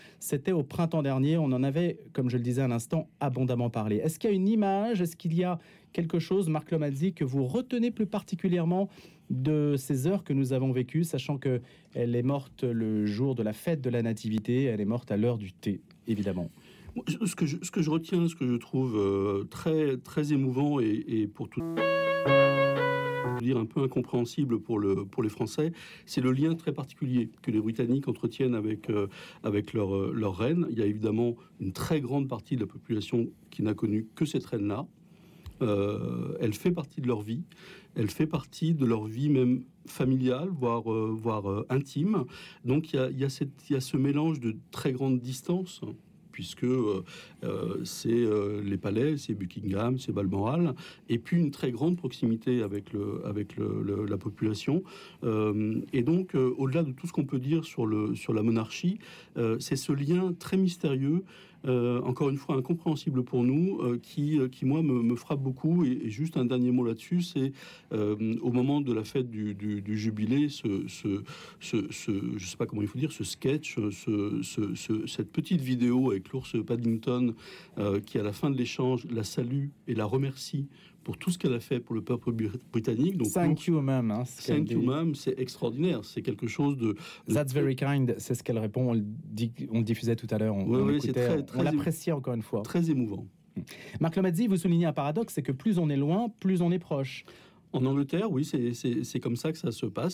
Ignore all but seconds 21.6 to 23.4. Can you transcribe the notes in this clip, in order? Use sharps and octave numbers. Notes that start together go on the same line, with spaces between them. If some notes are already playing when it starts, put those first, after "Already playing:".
Already playing: E3
C#5
C#3 C#5
B4
B2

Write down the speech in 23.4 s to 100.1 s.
dire un peu incompréhensible pour, le, pour les Français, c'est le lien très particulier que les Britanniques entretiennent avec, euh, avec leur, euh, leur reine. Il y a évidemment une très grande partie de la population qui n'a connu que cette reine-là. elle fait partie de leur vie, elle fait partie de leur vie même familiale, voire, voire intime. Donc il y y, y a ce mélange de très grande distance puisque euh, euh, c'est euh, les palais, c'est Buckingham, c'est Balmoral, et puis une très grande proximité avec, le, avec la population. et donc, au-delà de tout ce qu'on peut dire sur, le, sur la monarchie, c'est ce lien très mystérieux euh, encore une fois incompréhensible pour nous, euh, qui, euh, qui moi me, frappe beaucoup. Et, juste un dernier mot là-dessus, c'est au moment de la fête du, jubilé, ce, ce, ce, je sais pas comment il faut dire, ce sketch, ce, cette petite vidéo avec l'ours Paddington qui à la fin de l'échange la salue et la remercie pour tout ce qu'elle a fait pour le peuple britannique. Donc, thank you, ma'am. Hein, thank you, ma'am. C'est extraordinaire. C'est quelque chose de, That's very kind. C'est ce qu'elle répond. On le, dit, on diffusait tout à l'heure. On, oui, oui, très, on l'apprécie encore une fois. Très émouvant. Marc Lomazzi, vous soulignez un paradoxe, c'est que plus on est loin, plus on est proche. En Angleterre, oui, c'est comme ça que ça se passe.